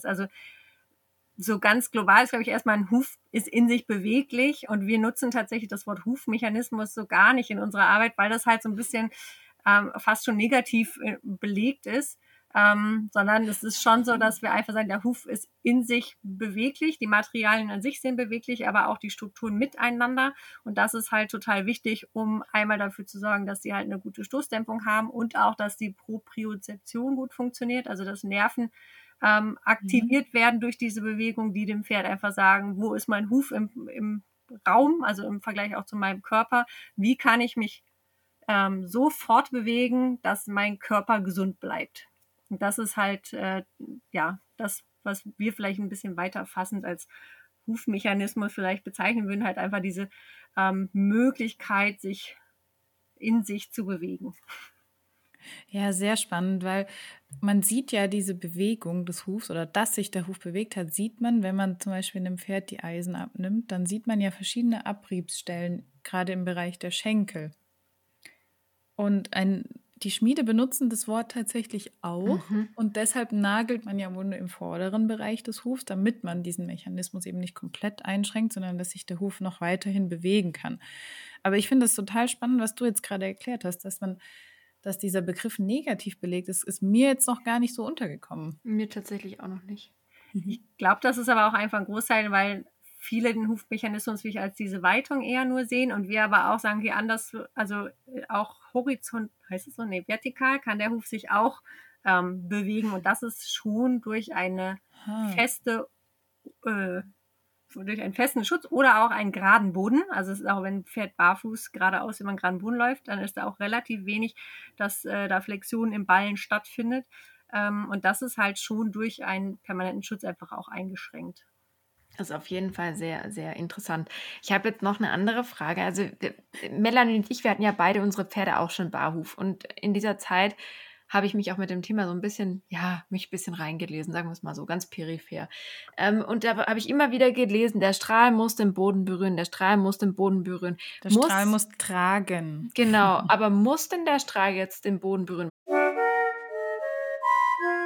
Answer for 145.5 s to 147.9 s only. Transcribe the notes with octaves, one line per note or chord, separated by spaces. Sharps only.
D4 F#4 D5 E5
A#4 F#5
A4 D#5
C#5 D#5
B5 C6
F4 G#6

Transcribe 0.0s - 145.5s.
Also so ganz global ist, glaube ich, erstmal ein Huf ist in sich beweglich und wir nutzen tatsächlich das Wort Hufmechanismus so gar nicht in unserer Arbeit, weil das halt so ein bisschen ähm, fast schon negativ äh, belegt ist. Ähm, sondern es ist schon so, dass wir einfach sagen, der Huf ist in sich beweglich, die Materialien an sich sind beweglich, aber auch die Strukturen miteinander. Und das ist halt total wichtig, um einmal dafür zu sorgen, dass sie halt eine gute Stoßdämpfung haben und auch, dass die Propriozeption gut funktioniert, also das Nerven ähm, aktiviert mhm. werden durch diese Bewegung, die dem Pferd einfach sagen, wo ist mein Huf im, im Raum, also im Vergleich auch zu meinem Körper, wie kann ich mich ähm, so fortbewegen, dass mein Körper gesund bleibt. Und das ist halt, äh, ja, das, was wir vielleicht ein bisschen weiter fassend als Hufmechanismus vielleicht bezeichnen würden, halt einfach diese ähm, Möglichkeit, sich in sich zu bewegen. Ja, sehr spannend, weil man sieht ja diese Bewegung des Hufs oder dass sich der Huf bewegt hat, sieht man, wenn man zum Beispiel einem Pferd die Eisen abnimmt, dann sieht man ja verschiedene Abriebsstellen, gerade im Bereich der Schenkel. Und ein, die Schmiede benutzen das Wort tatsächlich auch mhm. und deshalb nagelt man ja wohl im vorderen Bereich des Hufs, damit man diesen Mechanismus eben nicht komplett einschränkt, sondern dass sich der Huf noch weiterhin bewegen kann. Aber ich finde es total spannend, was du jetzt gerade erklärt hast, dass man dass dieser Begriff negativ belegt ist, ist mir jetzt noch gar nicht so untergekommen. Mir tatsächlich auch noch nicht. Ich glaube, das ist aber auch einfach ein Großteil, weil viele den Hufmechanismus wirklich als diese Weitung eher nur sehen und wir aber auch sagen, wie anders, also äh, auch horizont, heißt es so, nee, vertikal kann der Huf sich auch ähm, bewegen und das ist schon durch eine ha. feste äh, durch einen festen Schutz oder auch einen geraden Boden. Also es ist auch, wenn ein Pferd barfuß geradeaus über einen geraden Boden läuft, dann ist da auch relativ wenig, dass äh, da Flexion im Ballen stattfindet. Ähm, und das ist halt schon durch einen permanenten Schutz einfach auch eingeschränkt. Das ist auf jeden Fall sehr, sehr interessant. Ich habe jetzt noch eine andere Frage. Also Melanie und ich, wir hatten ja beide unsere Pferde auch schon barhuf. Und in dieser Zeit habe ich mich auch mit dem Thema so ein bisschen, ja, mich ein bisschen reingelesen, sagen wir es mal so, ganz peripher. Ähm, und da habe ich immer wieder gelesen, der Strahl muss den Boden berühren, der Strahl muss den Boden berühren. Der muss, Strahl muss tragen. Genau, aber muss denn der Strahl jetzt den Boden berühren?